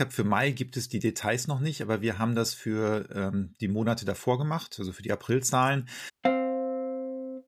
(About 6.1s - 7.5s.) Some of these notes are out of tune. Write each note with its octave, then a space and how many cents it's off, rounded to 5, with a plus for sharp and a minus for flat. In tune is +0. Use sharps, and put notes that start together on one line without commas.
C4 +0 F5 +0